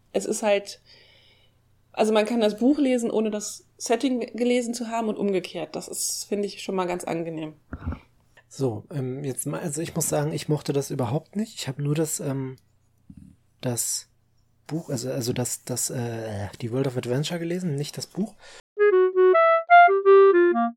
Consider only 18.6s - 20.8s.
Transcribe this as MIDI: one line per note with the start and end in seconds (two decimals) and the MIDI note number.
18.80 18.91 68
18.92 19.06 66
19.16 19.33 66
19.34 19.57 76
19.71 19.84 77
19.89 19.99 67
20.05 20.29 67
20.33 20.49 65
20.54 20.66 58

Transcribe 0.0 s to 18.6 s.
es ist halt also man kann das Buch lesen, ohne das Setting gelesen zu haben und umgekehrt. Das ist, finde ich, schon mal ganz angenehm. So, ähm, jetzt mal, also ich muss sagen, ich mochte das überhaupt nicht. Ich habe nur das, ähm, das Buch, also, also das, das, äh, die World of Adventure gelesen, nicht das Buch.